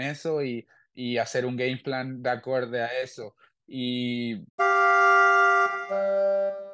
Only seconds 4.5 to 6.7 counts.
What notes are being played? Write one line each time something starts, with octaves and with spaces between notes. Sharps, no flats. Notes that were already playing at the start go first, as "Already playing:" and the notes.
G4 F5
G3